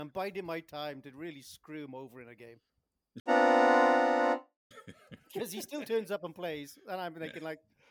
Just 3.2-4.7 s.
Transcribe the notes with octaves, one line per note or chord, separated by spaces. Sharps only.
B3 C4 D4 F4 F#5 A#5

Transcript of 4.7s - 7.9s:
because he still turns up and plays, and I'm thinking like,